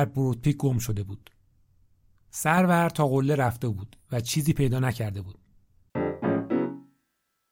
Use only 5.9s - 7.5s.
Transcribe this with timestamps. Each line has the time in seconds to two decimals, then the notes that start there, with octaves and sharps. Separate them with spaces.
5.95 F2 D3 G3
6.22 A1 A2 F3 G#3 C#4
6.50 C#3 F#3 B3 E4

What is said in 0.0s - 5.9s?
برودپیک گم شده بود. سرور تا قله رفته بود و چیزی پیدا نکرده بود.